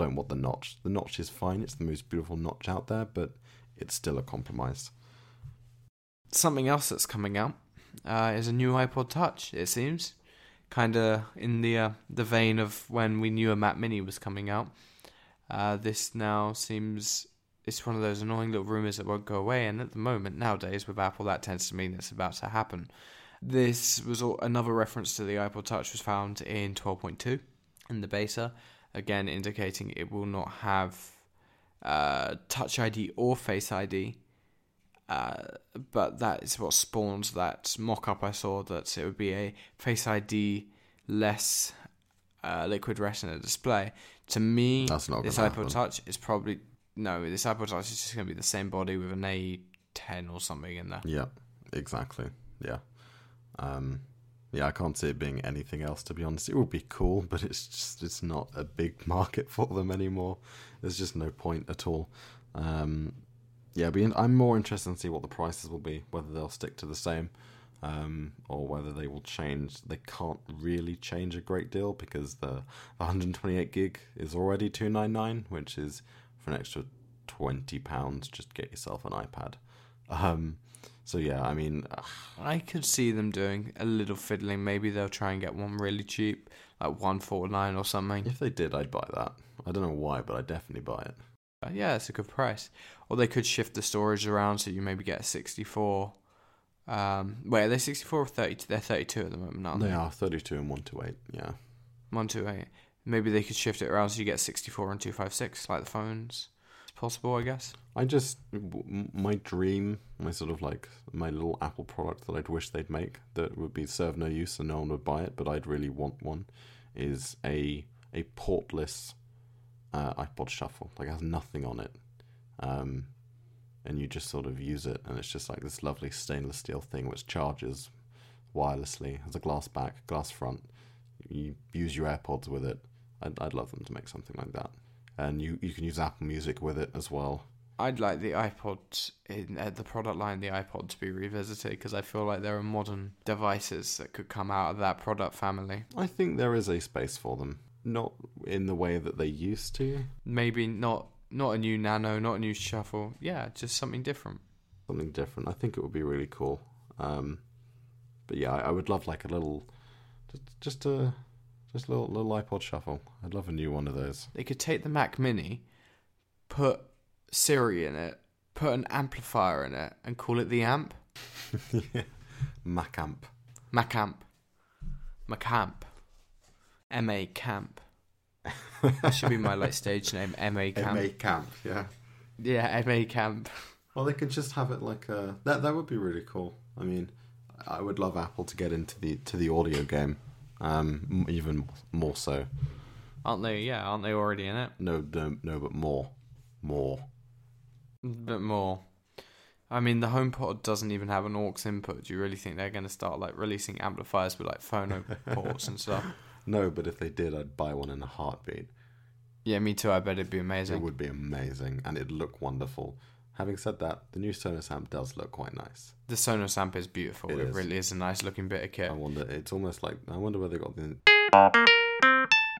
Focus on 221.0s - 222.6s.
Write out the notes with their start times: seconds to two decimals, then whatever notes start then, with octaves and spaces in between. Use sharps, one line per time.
221.07 G#4
221.33 G2
221.54 A#3
221.67 A#4
222.03 C4
222.32 A5